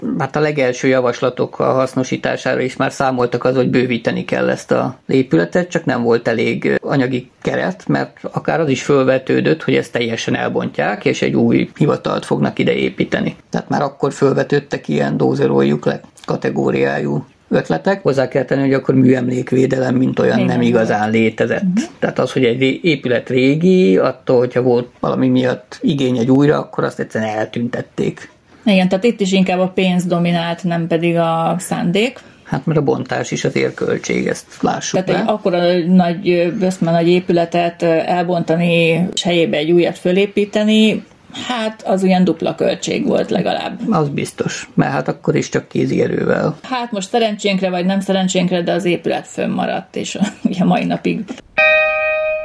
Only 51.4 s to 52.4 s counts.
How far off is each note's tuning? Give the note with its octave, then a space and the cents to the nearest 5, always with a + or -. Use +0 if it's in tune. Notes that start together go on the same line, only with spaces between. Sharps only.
D#5 +0 G5 +0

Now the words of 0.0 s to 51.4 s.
Hát a legelső javaslatok a hasznosítására is már számoltak az, hogy bővíteni kell ezt a épületet, csak nem volt elég anyagi keret, mert akár az is fölvetődött, hogy ezt teljesen elbontják, és egy új hivatalt fognak ide építeni. Tehát már akkor fölvetődtek ilyen dózeroljuk le kategóriájú ötletek. Hozzá kell tenni, hogy akkor műemlékvédelem, mint olyan Igen, nem igazán létezett. Uh-huh. Tehát az, hogy egy épület régi, attól, hogyha volt valami miatt igény egy újra, akkor azt egyszerűen eltüntették. Igen, tehát itt is inkább a pénz dominált, nem pedig a szándék. Hát mert a bontás is azért költség, ezt lássuk Tehát be. egy akkora nagy, böszme nagy épületet elbontani, és helyébe egy újat fölépíteni, Hát az olyan dupla költség volt legalább. Az biztos, mert hát akkor is csak kézi erővel. Hát most szerencsénkre vagy nem szerencsénkre, de az épület fönnmaradt, és ugye mai napig hát